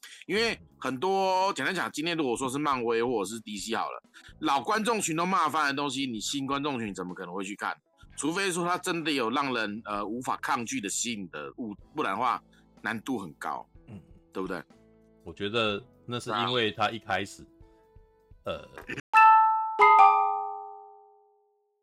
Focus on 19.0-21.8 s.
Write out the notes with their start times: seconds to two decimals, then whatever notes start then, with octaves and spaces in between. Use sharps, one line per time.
19.14 A5 E6 A6 E7
19.79 G#4 G#5 A5 B5 D#6 C7
19.99 G5 D6